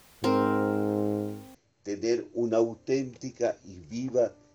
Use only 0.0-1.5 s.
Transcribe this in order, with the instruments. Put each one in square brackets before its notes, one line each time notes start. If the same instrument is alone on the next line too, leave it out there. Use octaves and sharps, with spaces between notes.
[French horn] G#2 [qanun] C4 A#4